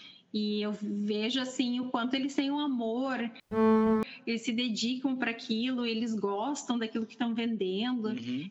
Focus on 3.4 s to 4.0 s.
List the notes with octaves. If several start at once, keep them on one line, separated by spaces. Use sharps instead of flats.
A3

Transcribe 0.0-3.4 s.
E eu vejo assim o quanto eles têm um amor,